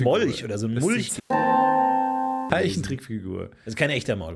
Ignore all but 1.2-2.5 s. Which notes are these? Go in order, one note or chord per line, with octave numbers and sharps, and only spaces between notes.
C4 G5 A5 A#5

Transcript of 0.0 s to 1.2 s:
Molch oder so ein das ist Mulch gewesen.